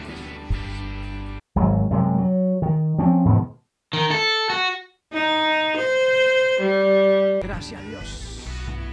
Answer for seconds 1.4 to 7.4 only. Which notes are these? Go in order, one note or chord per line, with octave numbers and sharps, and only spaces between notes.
G#1 G#2 F#3
F#2 C3 G#3
F#3
D#3
F3 C4 C#4
G#2 B2 D#3 F3
D#3
A4
F#4
D#4
C5
G3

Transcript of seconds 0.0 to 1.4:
Jesús.